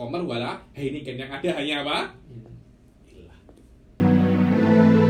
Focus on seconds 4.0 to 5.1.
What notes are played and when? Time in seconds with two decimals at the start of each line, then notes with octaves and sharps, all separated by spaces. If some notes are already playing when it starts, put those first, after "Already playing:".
Already playing: G2 D#3 F#3 B3
4.47 G#2 E3 A3 C4 A4 B4